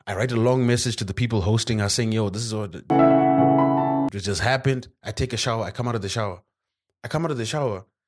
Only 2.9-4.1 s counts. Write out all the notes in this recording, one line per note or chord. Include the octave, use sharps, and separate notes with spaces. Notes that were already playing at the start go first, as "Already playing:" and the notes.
Already playing: C#3 E3 A3 F#5
E5
E5
F#5
C#3 E3 A3 F#5
B5
A5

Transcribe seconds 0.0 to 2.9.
I write a long message to the people hosting us saying, yo, this is what